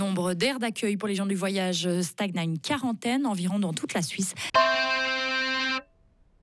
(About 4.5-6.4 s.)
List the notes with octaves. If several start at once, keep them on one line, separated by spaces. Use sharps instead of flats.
C4 C5 E5 C6 C#6